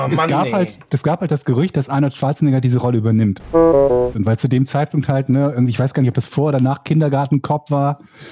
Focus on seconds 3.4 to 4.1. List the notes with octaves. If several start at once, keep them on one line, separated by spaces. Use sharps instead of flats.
E3
C#3
B2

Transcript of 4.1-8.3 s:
Und weil zu dem Zeitpunkt halt, ne, irgendwie, ich weiß gar nicht, ob das vor oder nach Kindergartenkopf war,